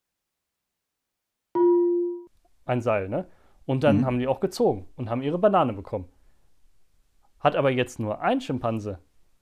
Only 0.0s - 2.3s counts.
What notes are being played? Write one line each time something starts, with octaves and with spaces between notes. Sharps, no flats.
F4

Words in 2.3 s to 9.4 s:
Ein Seil, ne? Und dann Mhm. haben die auch gezogen und haben ihre Banane bekommen. Hat aber jetzt nur ein Schimpanse